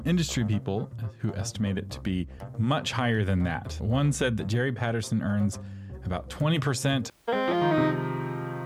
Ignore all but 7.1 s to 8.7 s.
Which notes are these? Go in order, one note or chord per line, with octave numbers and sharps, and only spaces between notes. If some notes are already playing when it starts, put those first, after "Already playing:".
A#3
G#3 C4
F3
F4
D#3
D#4
C3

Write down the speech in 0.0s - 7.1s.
industry people who estimate it to be much higher than that. One said that Jerry Patterson earns about 20%